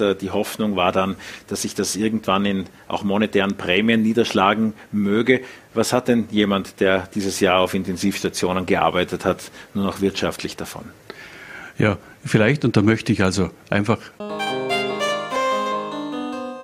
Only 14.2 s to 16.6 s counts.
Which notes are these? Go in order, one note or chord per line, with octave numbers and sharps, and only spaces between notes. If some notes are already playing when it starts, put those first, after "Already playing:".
Already playing: G#3
D#3
G5
C3
G#3 F5
D#3
D5
F4
C4 C5
G#3
D#3
D4
B3
C5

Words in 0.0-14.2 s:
Äh, die Hoffnung war dann, dass sich das irgendwann in auch monetären Prämien niederschlagen möge. Was hat denn jemand, der dieses Jahr auf Intensivstationen gearbeitet hat, nur noch wirtschaftlich davon? Ja, vielleicht, und da möchte ich also einfach